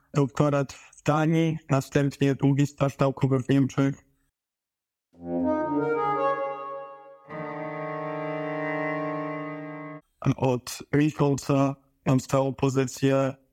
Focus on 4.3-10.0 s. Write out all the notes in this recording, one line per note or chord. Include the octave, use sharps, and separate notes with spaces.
F2
D#4
D3
A#4
G#4
C#5
D3 D#3